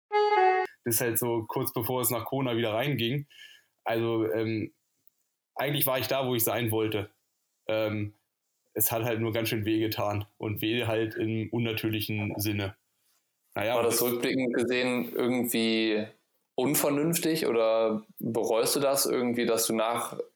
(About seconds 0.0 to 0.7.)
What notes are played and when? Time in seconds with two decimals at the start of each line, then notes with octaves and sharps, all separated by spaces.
0.13 G#4
0.31 G#4
0.37 F#4